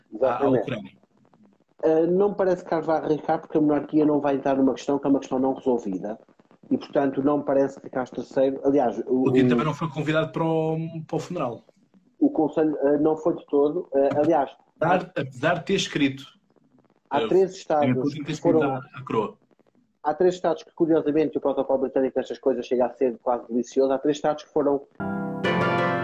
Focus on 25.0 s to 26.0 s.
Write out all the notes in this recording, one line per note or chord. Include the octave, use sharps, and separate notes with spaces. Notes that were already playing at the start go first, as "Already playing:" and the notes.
Already playing: G2 C3 E3 G3 F5
C3 F3 A3 B4 D5
D5 F5
C5 E5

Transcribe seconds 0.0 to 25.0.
à, à Ucrânia. Uh, não parece que vai arriscar porque a monarquia não vai entrar numa questão que é uma questão não resolvida e, portanto, não parece que Castro terceiro. Aliás, o, o dia também não foi convidado para o, para o funeral. O Conselho uh, não foi de todo. Uh, aliás, apesar, apesar de ter escrito Há três estados que foram... Há três estados que, curiosamente, o protocolo britânico destas coisas chega a ser quase delicioso. Há três estados que foram